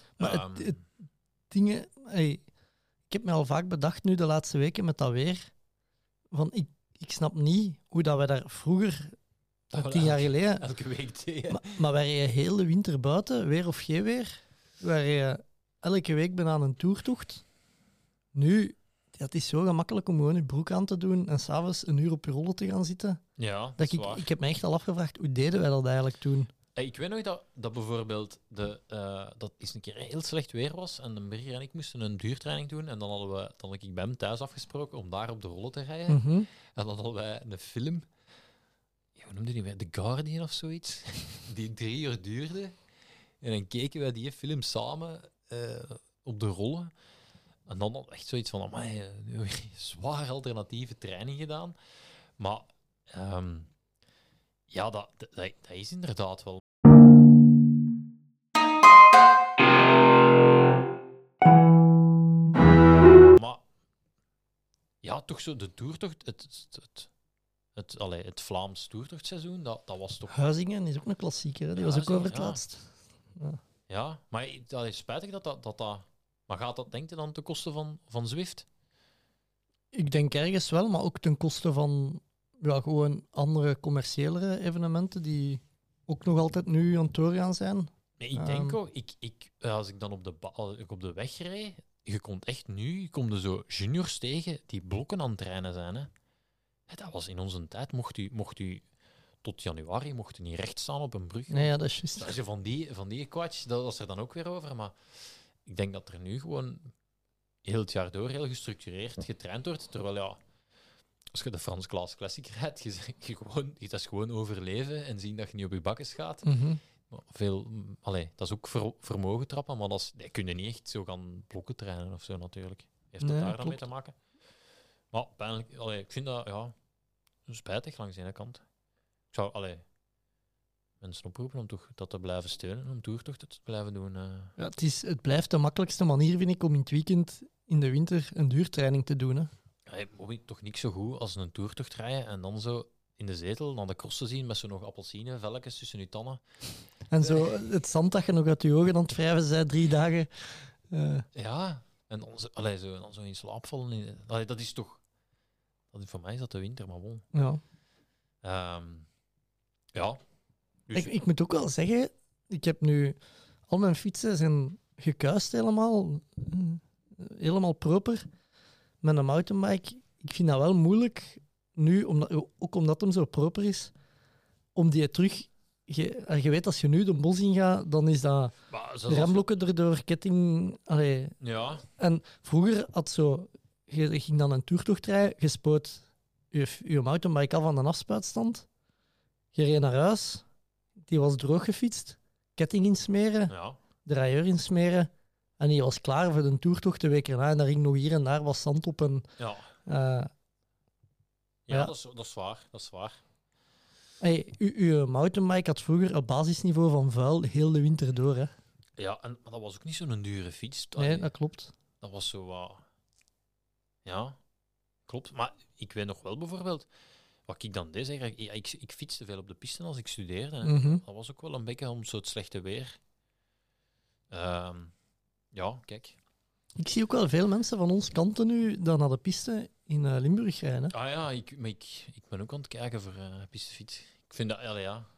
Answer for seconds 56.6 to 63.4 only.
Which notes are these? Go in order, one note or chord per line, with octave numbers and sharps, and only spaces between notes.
D3 A#3
D#4
D#5 C6
C5 F#5
C3 F3
E3 F#5
E2 E3
F4 F#4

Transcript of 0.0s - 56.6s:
maar Ehm. het, het dingen... hey, ik heb me al vaak bedacht nu de laatste weken met dat weer. Van, ik, ik snap niet hoe dat wij daar vroeger, Dat we tien jaar geleden... Elke week. Maar, maar wij reden heel de winter buiten, weer of geen weer. Wij reden elke week bijna een toertocht. Nu, ja, het is zo gemakkelijk om gewoon je broek aan te doen en s'avonds een uur op je rollen te gaan zitten. Ja, dat ik, waar. ik heb me echt al afgevraagd, hoe deden wij dat eigenlijk toen? Hey, Ik weet nog dat, dat bijvoorbeeld de, eh, dat is een keer heel slecht weer was en de Birger en ik moesten een duurtraining doen en dan hadden we dan had ik bij hem thuis afgesproken om daar op de rollen te rijden. Mhm. En dan hadden wij een film, ja, hoe noemde die weer? The Guardian of zoiets, die drie uur duurde. En dan keken wij die film samen eh, op de rollen. En dan echt zoiets van, amai, zwaar alternatieve training gedaan. Maar ehm, ja, dat, dat, dat is inderdaad wel.